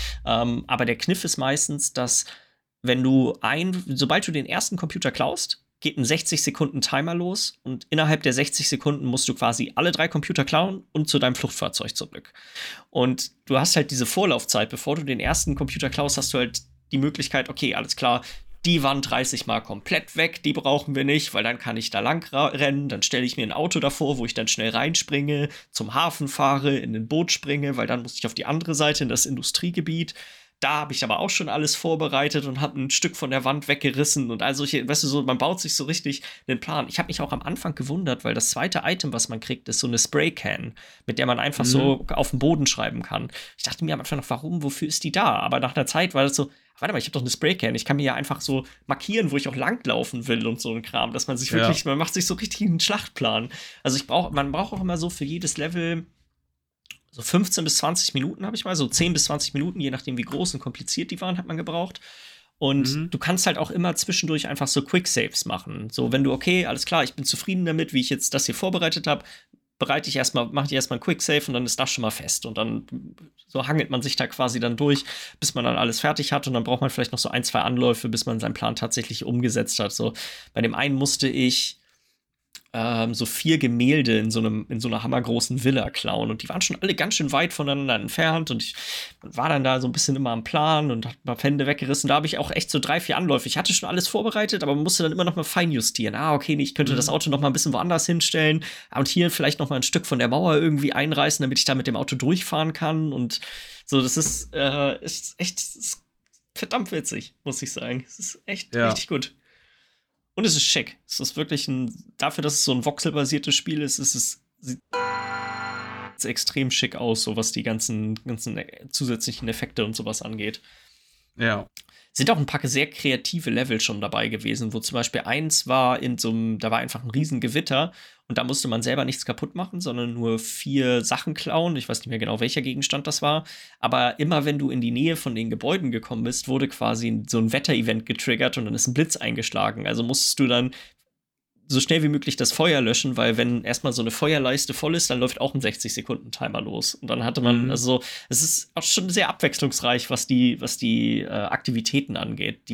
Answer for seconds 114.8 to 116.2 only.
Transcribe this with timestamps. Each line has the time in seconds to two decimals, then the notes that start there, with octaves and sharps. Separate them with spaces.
114.93 G2 B2 A3 B4 G5 B5 F6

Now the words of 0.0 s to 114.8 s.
Ähm, aber der Kniff ist meistens, dass wenn du ein, sobald du den ersten Computer klaust, geht ein 60 Sekunden Timer los und innerhalb der 60 Sekunden musst du quasi alle drei Computer klauen und zu deinem Fluchtfahrzeug zurück. Und du hast halt diese Vorlaufzeit, bevor du den ersten Computer klaust, hast du halt die Möglichkeit, okay, alles klar, die Wand reiße ich mal komplett weg, die brauchen wir nicht, weil dann kann ich da lang rennen, dann stelle ich mir ein Auto davor, wo ich dann schnell reinspringe, zum Hafen fahre, in ein Boot springe, weil dann muss ich auf die andere Seite in das Industriegebiet da habe ich aber auch schon alles vorbereitet und habe ein Stück von der Wand weggerissen und all solche, weißt du, so, man baut sich so richtig einen Plan. Ich habe mich auch am Anfang gewundert, weil das zweite Item, was man kriegt, ist so eine Spraycan, mit der man einfach mhm. so auf den Boden schreiben kann. Ich dachte mir am Anfang noch, warum, wofür ist die da? Aber nach einer Zeit war das so, warte mal, ich habe doch eine Spraycan, ich kann mir ja einfach so markieren, wo ich auch langlaufen will und so ein Kram, dass man sich wirklich, ja. man macht sich so richtig einen Schlachtplan. Also ich brauche, man braucht auch immer so für jedes Level so 15 bis 20 Minuten habe ich mal, so 10 bis 20 Minuten, je nachdem, wie groß und kompliziert die waren, hat man gebraucht. Und mhm. du kannst halt auch immer zwischendurch einfach so Quick Saves machen. So, wenn du, okay, alles klar, ich bin zufrieden damit, wie ich jetzt das hier vorbereitet habe, bereite ich erstmal, mache ich erstmal ein Quick Save und dann ist das schon mal fest. Und dann so hangelt man sich da quasi dann durch, bis man dann alles fertig hat. Und dann braucht man vielleicht noch so ein, zwei Anläufe, bis man seinen Plan tatsächlich umgesetzt hat. So, bei dem einen musste ich ähm, so vier Gemälde in so, einem, in so einer hammergroßen Villa klauen. Und die waren schon alle ganz schön weit voneinander entfernt. Und ich war dann da so ein bisschen immer am Plan und ein paar Fände weggerissen. Da habe ich auch echt so drei, vier Anläufe. Ich hatte schon alles vorbereitet, aber man musste dann immer noch mal feinjustieren. Ah, okay, ich könnte mhm. das Auto noch mal ein bisschen woanders hinstellen. Und hier vielleicht noch mal ein Stück von der Mauer irgendwie einreißen, damit ich da mit dem Auto durchfahren kann. Und so, das ist, äh, ist echt ist verdammt witzig, muss ich sagen. Es ist echt ja. richtig gut. Und es ist schick. Es ist wirklich ein, dafür, dass es so ein voxelbasiertes Spiel ist, ist es, sieht